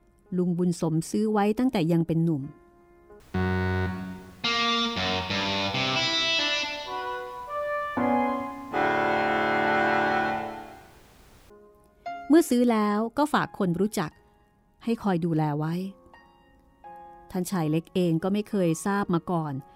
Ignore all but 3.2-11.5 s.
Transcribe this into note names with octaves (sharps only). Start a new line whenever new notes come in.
F#2
A#3
F#2
G2
C3
E4
D4
F#4 B4
D5
B3 C#4 G#5 C6
F2 A2 D3 F#4 G#4